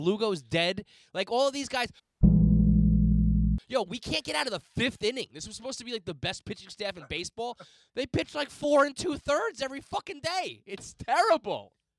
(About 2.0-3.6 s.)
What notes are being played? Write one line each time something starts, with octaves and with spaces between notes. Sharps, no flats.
A#1 E3 G3 G#3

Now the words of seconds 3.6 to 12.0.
Yo, we can't get out of the fifth inning. This was supposed to be like the best pitching staff in baseball. They pitch like four and two thirds every fucking day. It's terrible.